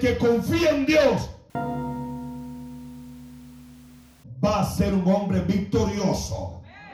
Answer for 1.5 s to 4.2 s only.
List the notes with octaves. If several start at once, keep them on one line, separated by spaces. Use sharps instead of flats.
C#2 D3 B3 F5 A#5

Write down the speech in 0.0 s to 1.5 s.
que confía en Dios